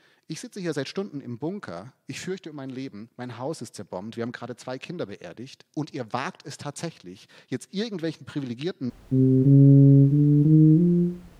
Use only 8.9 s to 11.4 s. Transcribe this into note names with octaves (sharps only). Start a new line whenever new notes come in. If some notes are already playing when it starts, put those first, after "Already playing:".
C3
C#3
D3
D#3
F3